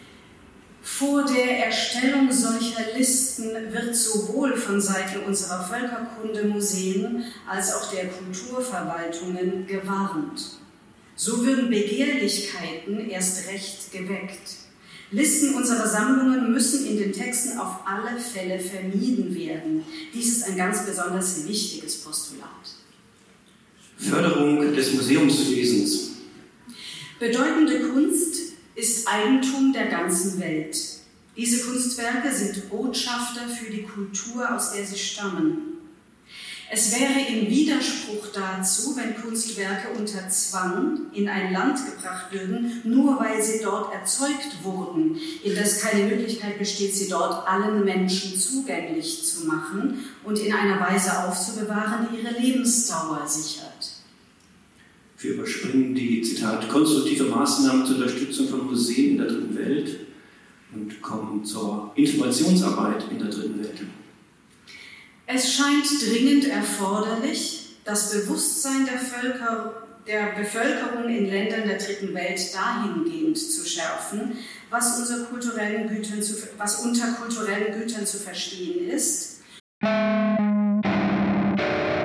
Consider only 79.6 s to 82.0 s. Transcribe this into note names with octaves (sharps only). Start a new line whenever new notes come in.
G#3 E5
G#3
G3 G#3 D4 E4
D#4 F#4 G#4 A4 D5 D#5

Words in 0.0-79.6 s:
Vor der Erstellung solcher Listen wird sowohl von Seiten unserer Völkerkundemuseen als auch der Kulturverwaltungen gewarnt. So würden Begehrlichkeiten erst recht geweckt. Listen unserer Sammlungen müssen in den Texten auf alle Fälle vermieden werden. Dies ist ein ganz besonders wichtiges Postulat. Förderung des Museumswesens. Bedeutende Kunst ist Eigentum der ganzen Welt. Diese Kunstwerke sind Botschafter für die Kultur, aus der sie stammen. Es wäre im Widerspruch dazu, wenn Kunstwerke unter Zwang in ein Land gebracht würden, nur weil sie dort erzeugt wurden, in das keine Möglichkeit besteht, sie dort allen Menschen zugänglich zu machen und in einer Weise aufzubewahren, die ihre Lebensdauer sichert. Wir überspringen die, Zitat, konstruktive Maßnahmen zur Unterstützung von Museen in der dritten Welt und kommen zur Informationsarbeit in der dritten Welt. Es scheint dringend erforderlich, das Bewusstsein der, Völker, der Bevölkerung in Ländern der dritten Welt dahingehend zu schärfen, was, unter kulturellen Gütern zu, was unter kulturellen Gütern zu verstehen ist